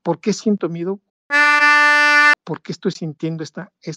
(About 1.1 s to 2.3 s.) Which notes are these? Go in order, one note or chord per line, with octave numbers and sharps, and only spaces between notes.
D4
D4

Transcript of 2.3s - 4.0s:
¿Por qué estoy sintiendo esta,